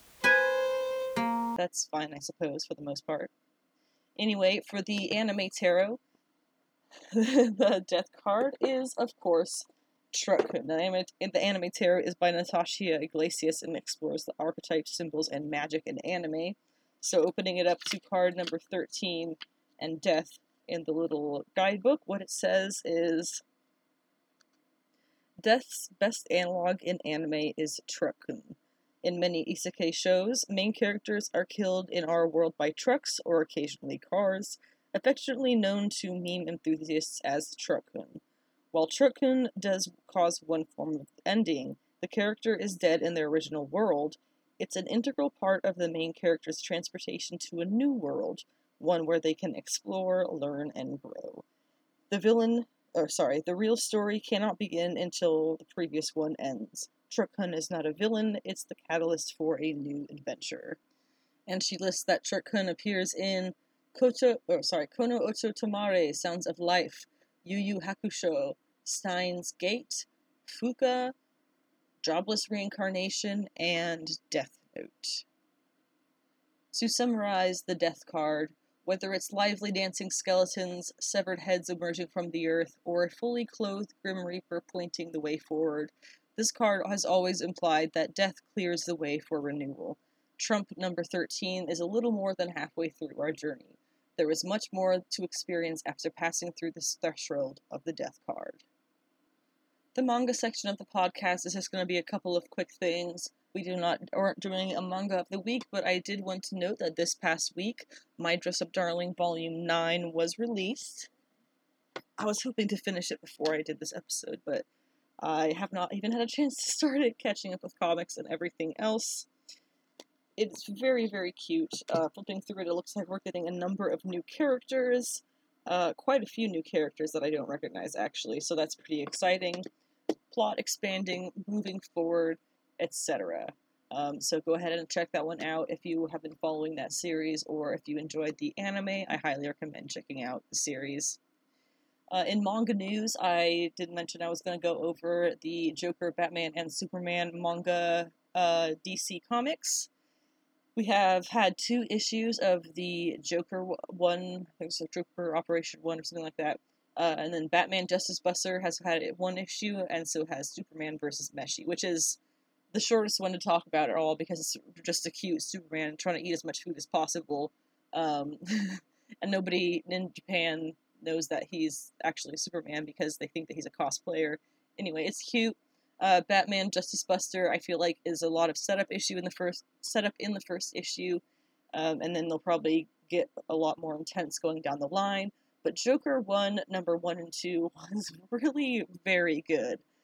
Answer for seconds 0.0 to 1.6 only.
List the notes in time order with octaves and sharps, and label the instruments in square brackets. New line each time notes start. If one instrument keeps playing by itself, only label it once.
[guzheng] B4 G#5 [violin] C5
[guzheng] A#3